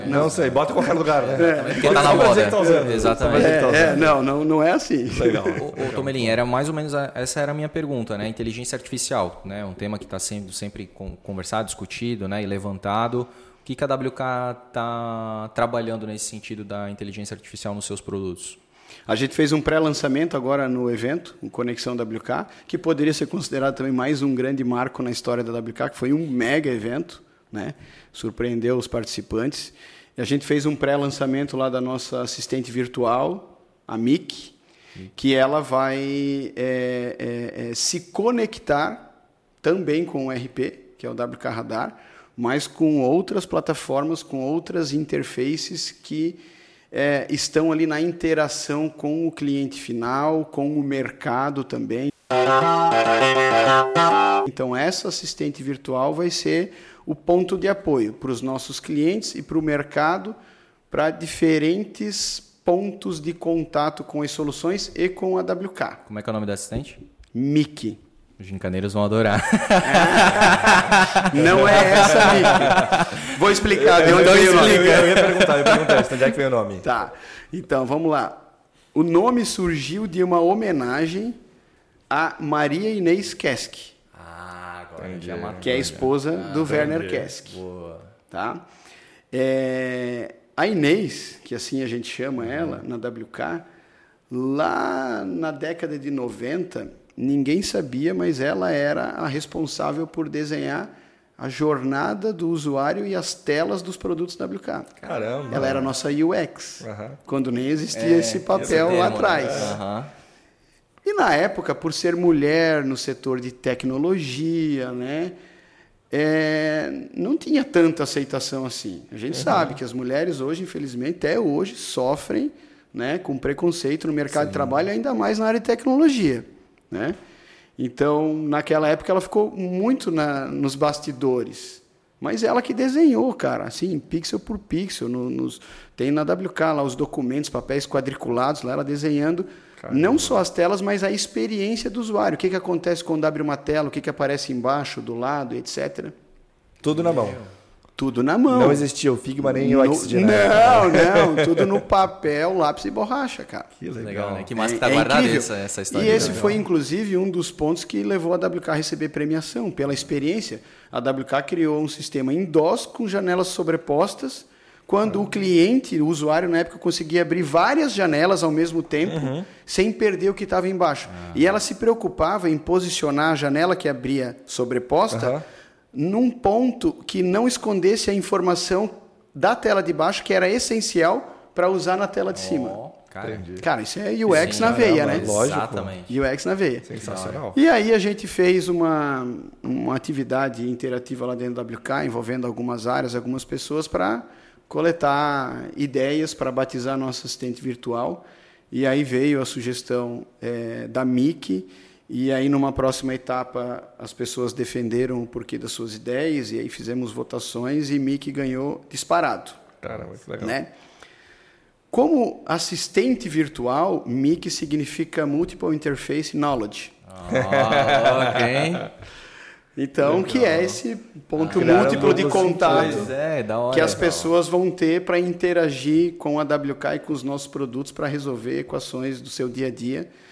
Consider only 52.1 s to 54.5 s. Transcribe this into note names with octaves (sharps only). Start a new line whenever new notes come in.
B2
C3
E3
A2
A2
C3
C3
A2
C3
E3
G2